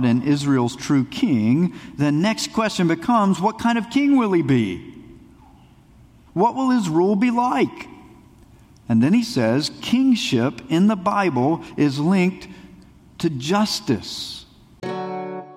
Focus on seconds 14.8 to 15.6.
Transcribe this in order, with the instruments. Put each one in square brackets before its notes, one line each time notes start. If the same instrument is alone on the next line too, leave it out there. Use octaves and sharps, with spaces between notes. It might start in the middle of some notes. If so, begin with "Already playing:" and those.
[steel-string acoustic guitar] F#3
F#4
D3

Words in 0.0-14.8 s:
and Israel's true king, the next question becomes what kind of king will he be? What will his rule be like? And then he says kingship in the Bible is linked to justice.